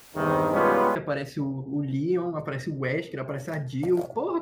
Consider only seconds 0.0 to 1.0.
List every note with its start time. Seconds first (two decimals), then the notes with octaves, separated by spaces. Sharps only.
0.16 E2 G2 C3 D#3
0.53 G3 G#3 B3 C#4 F4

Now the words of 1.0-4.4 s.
aparece o, o Leon, aparece o Wesker, aparece a Jill. Porra,